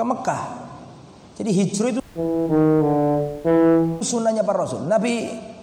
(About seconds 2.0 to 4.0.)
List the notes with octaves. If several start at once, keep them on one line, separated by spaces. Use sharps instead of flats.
E3
D#3
D3
E3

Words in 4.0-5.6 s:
sunnahnya para Rasul. Nabi